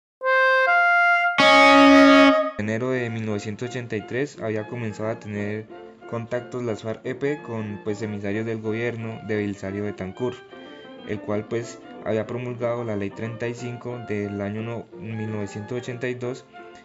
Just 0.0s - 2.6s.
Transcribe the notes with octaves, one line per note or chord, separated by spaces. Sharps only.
C5
F5
C#4 D#5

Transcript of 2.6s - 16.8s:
enero de 1983 había comenzado a tener contactos las FARC-EP con pues emisarios del gobierno de Belisario Betancourt, el cual pues había promulgado la Ley 35 del año 1982,